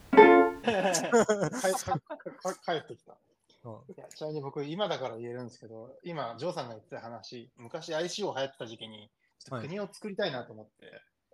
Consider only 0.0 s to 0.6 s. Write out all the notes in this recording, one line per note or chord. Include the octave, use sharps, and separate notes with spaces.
C#4 F4 A4